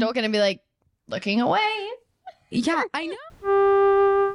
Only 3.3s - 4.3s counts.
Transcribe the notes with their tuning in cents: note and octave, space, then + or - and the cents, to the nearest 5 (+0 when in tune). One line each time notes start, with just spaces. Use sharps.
G4 +20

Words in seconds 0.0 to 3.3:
still gonna be like looking away. Yeah, I know.